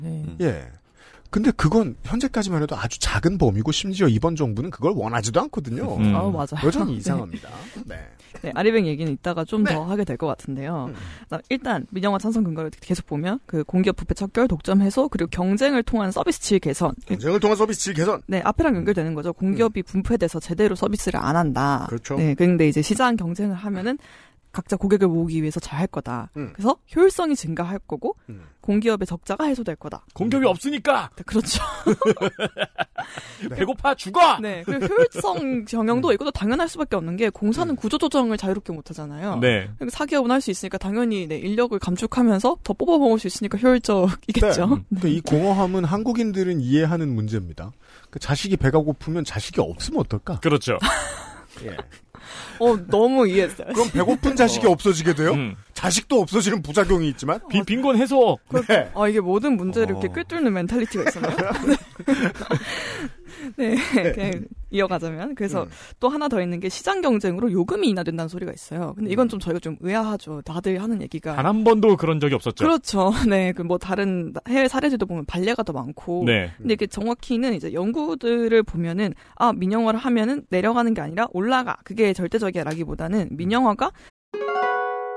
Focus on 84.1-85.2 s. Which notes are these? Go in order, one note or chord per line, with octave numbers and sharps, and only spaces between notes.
G#4
C#5
F5
F#5
B4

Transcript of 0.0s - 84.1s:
네. 네. 예. 근데 그건 현재까지만 해도 아주 작은 범위고 심지어 이번 정부는 그걸 원하지도 않거든요. 음. 아, 맞아요. 여전히 네. 이상합니다. 네. 네, 아리백 얘기는 이따가 좀더 네. 하게 될 것 같은데요. 음. 나- 일단 민영화 찬성 근거를 계속 보면 그 공기업 부패 척결, 독점 해소, 그리고 경쟁을 통한 서비스 질 개선. 경쟁을 통한 서비스 질 개선. 네, 앞에랑 연결되는 거죠. 공기업이 분폐돼서 제대로 서비스를 안 한다. 그렇죠. 네, 근데 이제 시장 경쟁을 하면은 각자 고객을 모으기 위해서 잘 할 거다. 음. 그래서 효율성이 증가할 거고 음. 공기업의 적자가 해소될 거다. 공격이 없으니까 네, 그렇죠. 배고파 죽어. 네, 그리고 효율성 경영도 이것도 당연할 수밖에 없는 게 공사는 음. 구조 조정을 자유롭게 못 하잖아요. 네. 그러니까 사기업은 할 수 있으니까 당연히 네, 인력을 감축하면서 더 뽑아 먹을 수 있으니까 효율적이겠죠. 네. 그러니까 이 공허함은 한국인들은 이해하는 문제입니다. 그 자식이 배가 고프면 자식이 없으면 어떨까? 그렇죠. 예. 어, 너무 이해했어요. 그럼 배고픈 자식이 없어지게 돼요? 음. 자식도 없어지는 부작용이 있지만. 빈, 빈곤 해소. 네. 아, 이게 모든 문제를 이렇게 어. 꿰뚫는 mentality가 있었나요? 네. 네, 그냥 이어가자면. 그래서 음. 또 하나 더 있는 게 시장 경쟁으로 요금이 인하된다는 소리가 있어요. 근데 이건 좀 저희가 좀 의아하죠. 다들 하는 얘기가. 단 한 번도 그런 적이 없었죠. 그렇죠. 네. 그 뭐 다른 해외 사례들도 보면 반례가 더 많고. 네. 근데 이게 정확히는 이제 연구들을 보면은 아 민영화를 하면은 내려가는 게 아니라 올라가 그게 절대적이라기보다는 민영화가